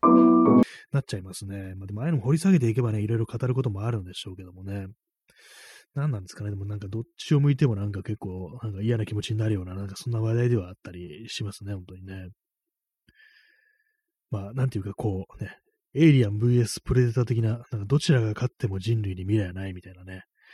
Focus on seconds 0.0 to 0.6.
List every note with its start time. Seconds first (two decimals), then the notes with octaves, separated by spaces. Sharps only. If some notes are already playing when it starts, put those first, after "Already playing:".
0.03 F#3 B3 E4 D6
0.45 B2 G#3 B3 C#6